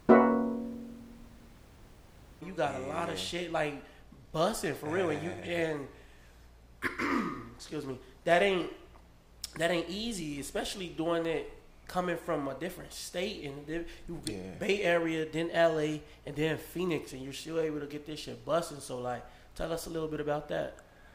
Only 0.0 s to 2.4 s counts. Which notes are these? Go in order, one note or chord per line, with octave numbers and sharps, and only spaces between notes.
A#3 C#4 F#4 B4 E5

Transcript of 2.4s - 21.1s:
You got yeah. a lot of shit like busting for real. And you and excuse me, that ain't that ain't easy, especially doing it coming from a different state and you yeah. Bay Area, then LA, and then Phoenix, and you're still able to get this shit busting. So like, tell us a little bit about that.